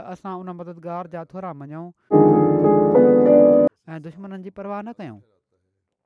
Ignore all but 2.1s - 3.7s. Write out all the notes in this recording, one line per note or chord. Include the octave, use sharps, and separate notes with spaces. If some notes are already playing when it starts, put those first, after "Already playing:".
Already playing: F2 D3 D#3 F3 G#3 D#4 G#4
G#3 G#4
G#3 G#4
B3 B4
D4 D5